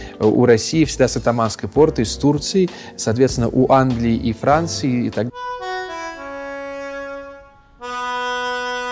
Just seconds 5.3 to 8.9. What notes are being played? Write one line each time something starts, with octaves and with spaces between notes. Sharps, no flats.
B4
F#4
E4
C#4
B3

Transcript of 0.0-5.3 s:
У России всегда с Атаманской портой, с Турцией, соответственно, у Англии и Франции и так